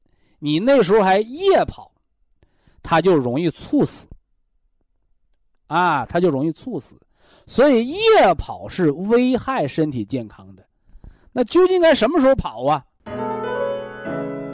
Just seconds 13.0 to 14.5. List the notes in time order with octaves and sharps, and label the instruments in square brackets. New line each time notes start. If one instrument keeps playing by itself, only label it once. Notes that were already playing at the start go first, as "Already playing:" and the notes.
[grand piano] B2 G#3 G#4
A4
A4
B4
C#5
C#3 E3 G#3 E5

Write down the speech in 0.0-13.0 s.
你那时候还夜跑，他就容易猝死。啊，他就容易猝死，所以夜跑是危害身体健康的。那究竟该什么时候跑啊？